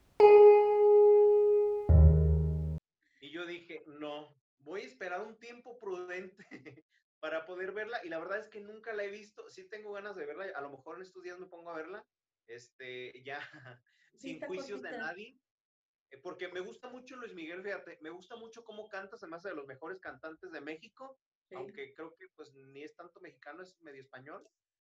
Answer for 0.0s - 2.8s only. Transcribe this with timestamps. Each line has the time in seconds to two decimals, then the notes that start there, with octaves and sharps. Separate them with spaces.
0.20 G#4
1.89 D#2